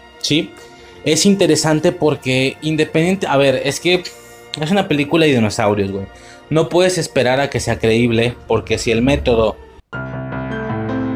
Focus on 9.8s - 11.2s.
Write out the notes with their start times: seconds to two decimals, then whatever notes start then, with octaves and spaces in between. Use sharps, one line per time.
9.93 C2 F6
10.13 C2
10.32 C2
10.50 A3 G6
10.70 A2
10.89 C4